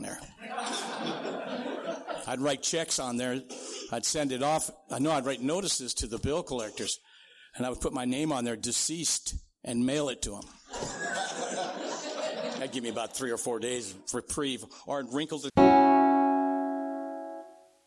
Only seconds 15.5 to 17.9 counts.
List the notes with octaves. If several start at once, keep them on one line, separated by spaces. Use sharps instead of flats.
C#4 E4 F#4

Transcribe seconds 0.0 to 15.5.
there. I'd write checks on there. I'd send it off. I know I'd write notices to the bill collectors and I would put my name on there, deceased, and mail it to them. That'd give me about three or four days reprieve. Or I'd wrinkle the